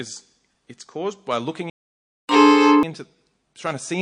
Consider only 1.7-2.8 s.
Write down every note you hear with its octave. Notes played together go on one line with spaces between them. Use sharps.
D4 G#4 A4 C5 A#5 C6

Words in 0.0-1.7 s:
is it's caused by looking